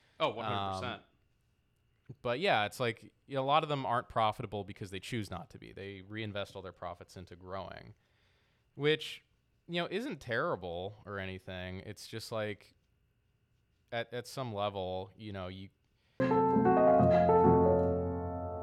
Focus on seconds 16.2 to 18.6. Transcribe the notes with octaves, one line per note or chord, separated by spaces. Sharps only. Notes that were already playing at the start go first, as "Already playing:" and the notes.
Already playing: C3 F#3 A3 C5
A4
C3 F#3 A3 A4
F#4
D#5
F5
F2 C3 F3 A3 D#5
F5
A4
F2 C3 F3 A3 F#4
C#5